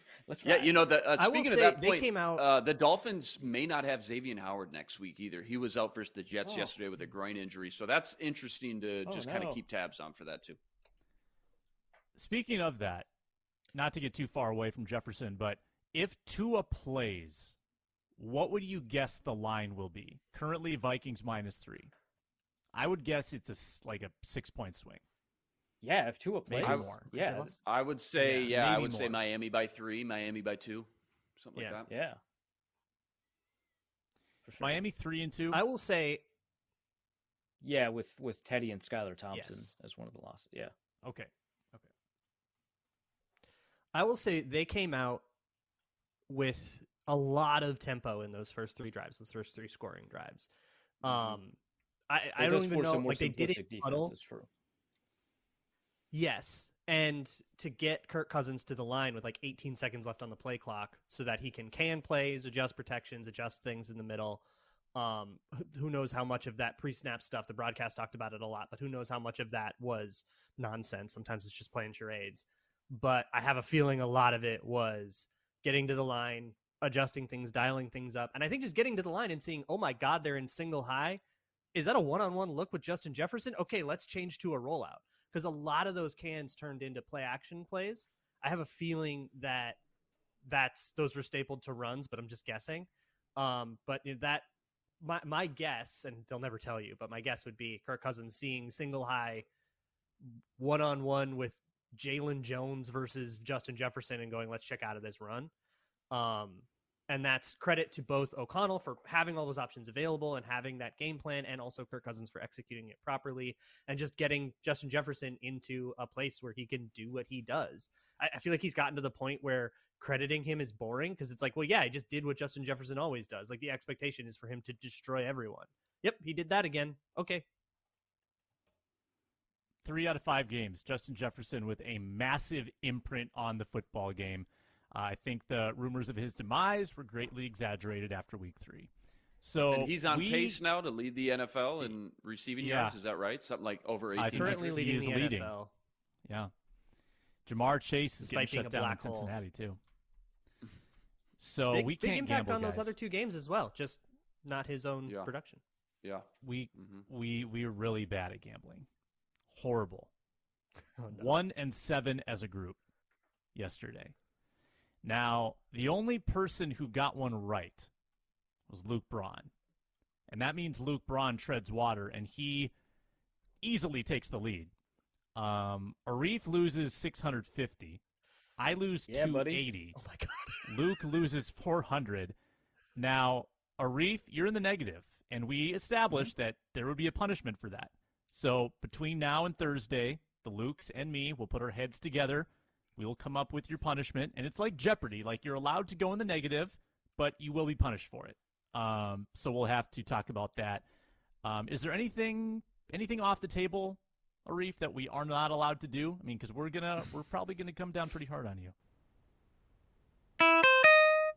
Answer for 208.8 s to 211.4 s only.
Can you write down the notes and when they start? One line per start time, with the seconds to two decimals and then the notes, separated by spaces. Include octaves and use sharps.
210.41 E4
210.64 C5
210.84 D#5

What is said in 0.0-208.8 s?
Let's yeah, you know, the, uh, speaking of that point, came out... Uh, the Dolphins may not have Xavier Howard next week either. He was out versus the Jets oh. yesterday with a groin injury, so that's interesting to oh, just no. kind of keep tabs on for that too. Speaking of that, not to get too far away from Jefferson, but if Tua plays, what would you guess the line will be? Currently, Vikings minus three. I would guess it's a like a six point swing. Yeah, if Tua plays maybe more. Yeah, I would say yeah, yeah I would more. say Miami by three, Miami by two, something yeah. like that. Yeah. Sure. Miami three and two. I will say. Yeah, with with Teddy and Skylar Thompson yes. as one of the losses. Yeah. Okay. Okay. I will say they came out with a lot of tempo in those first three drives, those first three scoring drives. Mm-hmm. Um, I, I don't even know like they did it huddle. Is true. Yes. And to get Kirk Cousins to the line with like 18 seconds left on the play clock so that he can can plays, adjust protections, adjust things in the middle. Um, who knows how much of that pre-snap stuff? The broadcast talked about it a lot, but who knows how much of that was nonsense? Sometimes it's just playing charades. But I have a feeling a lot of it was getting to the line, adjusting things, dialing things up, and I think just getting to the line and seeing, oh my God, they're in single high. Is that a one-on-one look with Justin Jefferson? Okay, let's change to a rollout because a lot of those cans turned into play action plays. I have a feeling that that's those were stapled to runs, but I'm just guessing. Um, but that my my guess, and they'll never tell you, but my guess would be Kirk Cousins seeing single high one on one with Jaylon Jones versus Justin Jefferson and going, let's check out of this run. Um, and that's credit to both O'Connell for having all those options available and having that game plan, and also Kirk Cousins for executing it properly and just getting Justin Jefferson into a place where he can do what he does. I, I feel like he's gotten to the point where crediting him is boring because it's like, well, yeah, he just did what Justin Jefferson always does. Like the expectation is for him to destroy everyone. Yep, he did that again. Okay. Three out of five games, Justin Jefferson with a massive imprint on the football game. I think the rumors of his demise were greatly exaggerated after week three. So and he's on we, pace now to lead the NFL in receiving yeah. yards. Is that right? Something like over eighteen. Currently leading the leading. NFL. Yeah. Ja'Marr Chase is Despite getting shut down in Cincinnati too. So big, we can't big impact gamble, on guys. those other two games as well. Just not his own yeah. production. Yeah. We mm-hmm. we we are really bad at gambling. Horrible. Oh, no. One and seven as a group yesterday. Now, the only person who got one right was Luke Braun. And that means Luke Braun treads water, and he easily takes the lead. Um, Arif loses 650. I lose yeah, 280. Buddy. Oh my god. Luke loses 400. Now, Arif, you're in the negative, and we established mm-hmm. that there would be a punishment for that. So between now and Thursday, the Lukes and me will put our heads together. We will come up with your punishment, and it's like Jeopardy. Like you're allowed to go in the negative, but you will be punished for it. Um, so we'll have to talk about that. Um, is there anything anything off the table, Arif, that we are not allowed to do? I mean, because we're gonna we're probably gonna come down pretty hard on you.